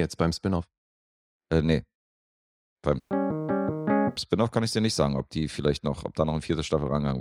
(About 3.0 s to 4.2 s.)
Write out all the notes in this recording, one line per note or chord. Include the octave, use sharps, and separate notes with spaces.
G3 C#4
D#3
G3 C#4
D#3
G#3 C#4 G#4